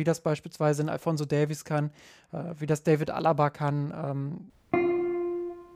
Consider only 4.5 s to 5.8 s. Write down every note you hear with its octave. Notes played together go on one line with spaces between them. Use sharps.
F4